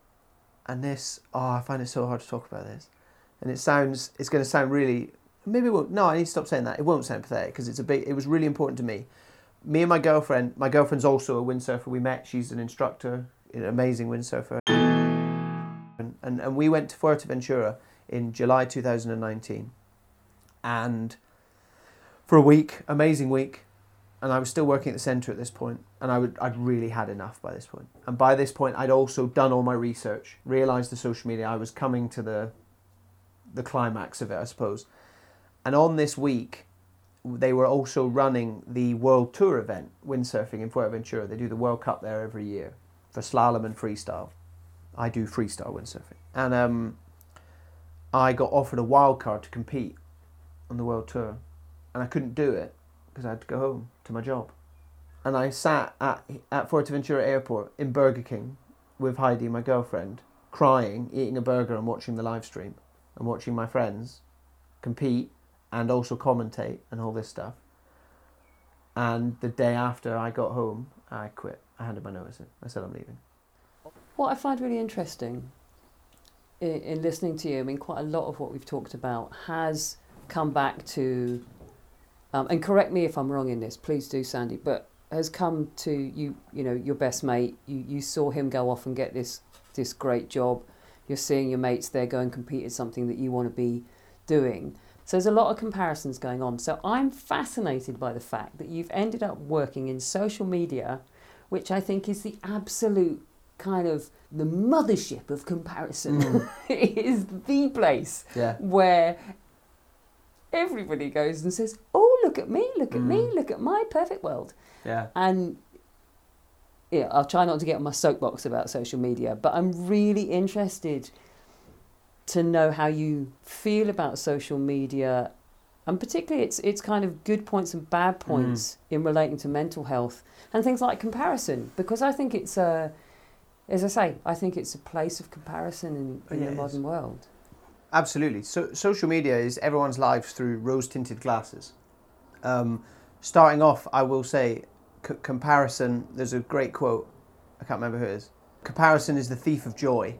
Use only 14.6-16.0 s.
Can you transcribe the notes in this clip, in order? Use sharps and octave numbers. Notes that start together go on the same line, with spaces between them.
B2 E3 A3 A6 G7